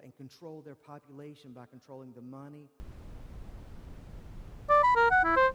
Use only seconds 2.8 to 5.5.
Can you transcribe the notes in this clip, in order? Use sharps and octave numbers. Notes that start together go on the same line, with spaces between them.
D5
B5
A#4
F#5
E4
C5